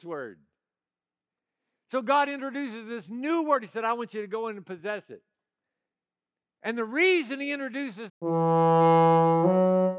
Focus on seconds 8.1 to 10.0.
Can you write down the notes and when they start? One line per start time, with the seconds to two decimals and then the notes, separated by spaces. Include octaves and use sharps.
8.24 E3
9.44 F#3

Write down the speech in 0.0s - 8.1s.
word. So God introduces this new word. He said, I want you to go in and possess it. And the reason he introduces